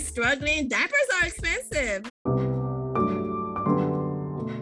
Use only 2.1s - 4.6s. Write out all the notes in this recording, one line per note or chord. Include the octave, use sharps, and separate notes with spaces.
C2 C3 G3 B3 D6
G2 F#3 A3 D6
D6
F#2 D3 G3 B3 C6
B2 A3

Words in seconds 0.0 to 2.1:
struggling. Diapers are expensive.